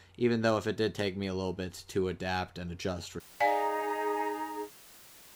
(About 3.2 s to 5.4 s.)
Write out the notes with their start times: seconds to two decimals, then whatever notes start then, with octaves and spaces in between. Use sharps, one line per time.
3.40 D#4 G#4 D5 F5 G#5 A#5